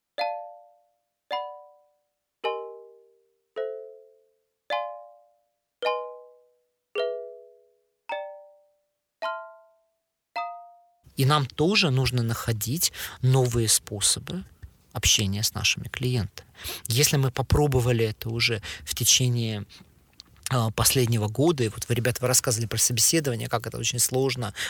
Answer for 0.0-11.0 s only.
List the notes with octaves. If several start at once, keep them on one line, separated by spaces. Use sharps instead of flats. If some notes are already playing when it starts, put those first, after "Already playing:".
D5 F5 A5
D5 F#5 B5
G4 A#4 D#5 G#5 C6
A4 C5 E5
D5 F5 G#5 C6
B4 D#5 G#5 C6
G#4 B4 E5
D5 G5 A#5
E5 A5 C6 F6
F5 A#5 D#6